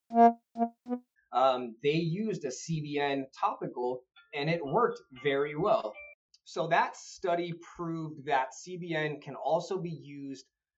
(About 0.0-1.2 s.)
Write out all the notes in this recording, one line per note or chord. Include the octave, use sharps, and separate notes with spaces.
A#3
A#3
B3